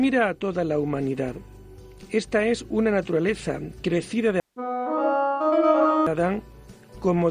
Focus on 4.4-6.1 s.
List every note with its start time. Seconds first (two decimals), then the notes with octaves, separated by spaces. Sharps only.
4.57 B3
4.87 D#4
4.98 C#4
5.40 D#4
5.52 E4
5.63 D#4
5.74 C#4
5.81 D#4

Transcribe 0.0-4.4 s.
mira a toda la humanidad. Esta es una naturaleza crecida de